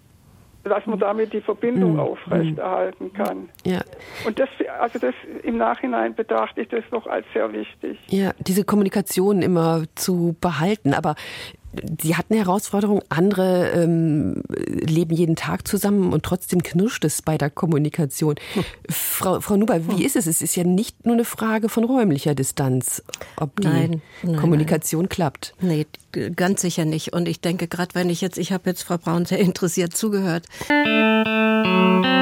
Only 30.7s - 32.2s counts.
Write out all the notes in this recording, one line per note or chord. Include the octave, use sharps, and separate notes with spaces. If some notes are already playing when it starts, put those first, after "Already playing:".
Already playing: D4
A3
A3
F#3
C4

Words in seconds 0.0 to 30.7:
dass man damit die Verbindung mhm. aufrechterhalten kann. Ja. Und das, also das im Nachhinein betrachte ich das noch als sehr wichtig. Ja, diese Kommunikation immer zu behalten. Aber Sie hatten Herausforderungen, andere ähm, leben jeden Tag zusammen und trotzdem knirscht es bei der Kommunikation. Hm. Frau, Frau Nuber, wie hm. ist es? Es ist ja nicht nur eine Frage von räumlicher Distanz, ob die nein, nein, Kommunikation nein. klappt. Nee, ganz sicher nicht. Und ich denke, gerade wenn ich jetzt, ich habe jetzt Frau Braun sehr interessiert zugehört,